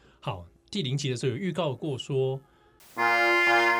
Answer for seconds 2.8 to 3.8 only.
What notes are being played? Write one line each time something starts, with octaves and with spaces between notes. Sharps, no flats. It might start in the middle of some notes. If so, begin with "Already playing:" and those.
A#2 F4
A#2